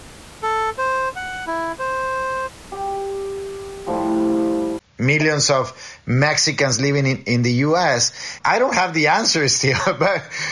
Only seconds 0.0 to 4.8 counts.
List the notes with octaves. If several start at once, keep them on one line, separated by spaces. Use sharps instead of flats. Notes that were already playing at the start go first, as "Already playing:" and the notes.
A4
C5
F#5
E4
C5
G4
A2 F3 G3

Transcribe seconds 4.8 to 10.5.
Millions of Mexicans living in, in the U.S. I don't have the answers still, but